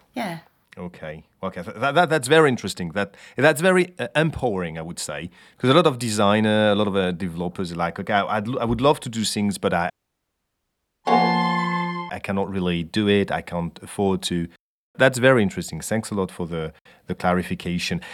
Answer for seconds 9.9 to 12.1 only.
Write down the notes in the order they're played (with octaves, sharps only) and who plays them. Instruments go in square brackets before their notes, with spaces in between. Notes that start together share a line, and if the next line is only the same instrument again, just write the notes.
[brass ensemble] F3 A5 [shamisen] A#3 B3 C#4 [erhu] C6